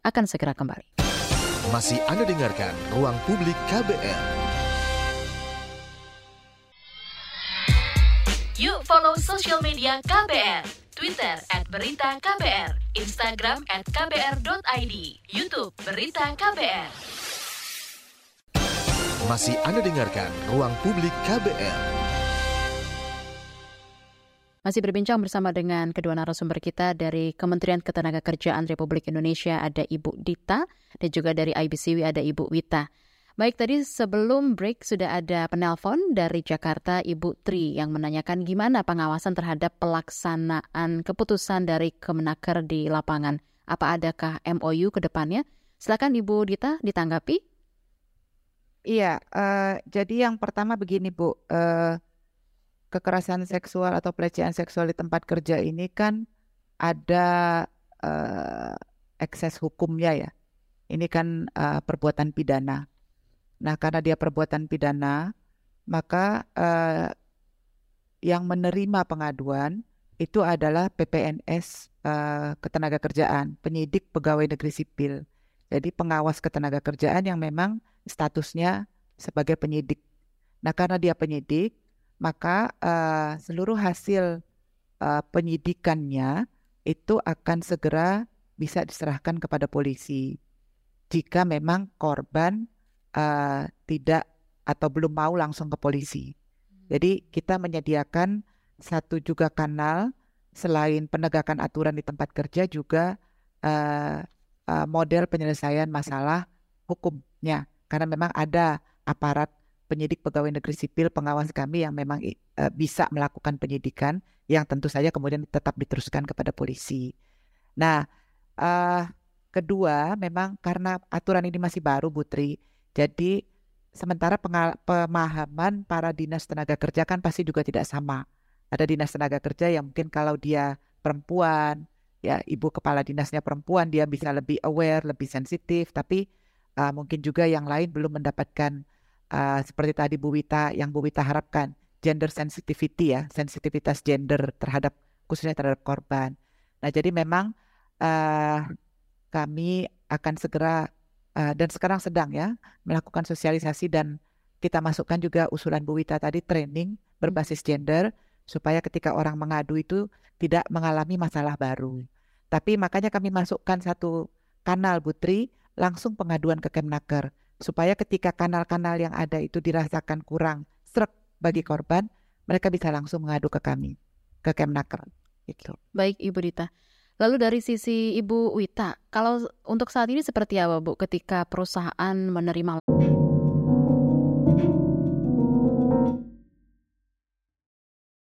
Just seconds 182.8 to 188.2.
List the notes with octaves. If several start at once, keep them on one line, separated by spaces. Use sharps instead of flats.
G1 F#2 D#3 A#3 C4
B3 C#4
C4 D4
C#4 D#4
F#1 F2 C#3 E3 D4 E4
D#4 F4
D#4 F4
B3
A#3
B3
A#3 C4
B3
A#3 C4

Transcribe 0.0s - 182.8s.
Akan segera kembali. Masih Anda dengarkan ruang publik KBR. Yuk follow social media KBR. Twitter at Berita KBR, Instagram at KBR.id, Youtube Berita KBR. Masih Anda dengarkan Ruang Publik KBR. Masih berbincang bersama dengan kedua narasumber kita dari Kementerian Ketenagakerjaan Republik Indonesia ada Ibu Dita dan juga dari IBCW ada Ibu Wita. Baik, tadi sebelum break sudah ada penelpon dari Jakarta Ibu Tri yang menanyakan gimana pengawasan terhadap pelaksanaan keputusan dari Kemenaker di lapangan. Apa adakah MOU ke depannya? Silakan Ibu Dita ditanggapi. Iya, uh, jadi yang pertama begini Bu, uh, kekerasan seksual atau pelecehan seksual di tempat kerja ini kan ada uh, ekses hukumnya ya. Ini kan uh, perbuatan pidana. Nah, karena dia perbuatan pidana, maka uh, yang menerima pengaduan itu adalah PPNS eh, ketenaga kerjaan, penyidik pegawai negeri sipil. Jadi pengawas ketenaga kerjaan yang memang statusnya sebagai penyidik. Nah, karena dia penyidik, maka uh, seluruh hasil uh, penyidikannya itu akan segera bisa diserahkan kepada polisi. Jika memang korban uh, tidak atau belum mau langsung ke polisi. Jadi kita menyediakan satu juga kanal selain penegakan aturan di tempat kerja juga uh, uh, model penyelesaian masalah hukumnya karena memang ada aparat penyidik pegawai negeri sipil pengawas kami yang memang uh, bisa melakukan penyidikan yang tentu saja kemudian tetap diteruskan kepada polisi. Nah, uh, kedua memang karena aturan ini masih baru, Putri, jadi sementara pemahaman para dinas tenaga kerja kan pasti juga tidak sama. Ada dinas tenaga kerja yang mungkin kalau dia perempuan, ya ibu kepala dinasnya perempuan, dia bisa lebih aware, lebih sensitif. Tapi uh, mungkin juga yang lain belum mendapatkan uh, seperti tadi Bu Wita yang Bu Wita harapkan gender sensitivity ya, sensitivitas gender terhadap khususnya terhadap korban. Nah jadi memang uh, kami akan segera uh, dan sekarang sedang ya melakukan sosialisasi dan kita masukkan juga usulan Bu Wita tadi training berbasis gender supaya ketika orang mengadu itu tidak mengalami masalah baru. Tapi makanya kami masukkan satu kanal Butri langsung pengaduan ke Kemnaker supaya ketika kanal-kanal yang ada itu dirasakan kurang serak bagi korban, mereka bisa langsung mengadu ke kami, ke Kemnaker. Itu. Baik Ibu Dita. Lalu dari sisi Ibu Wita, kalau untuk saat ini seperti apa Bu ketika perusahaan menerima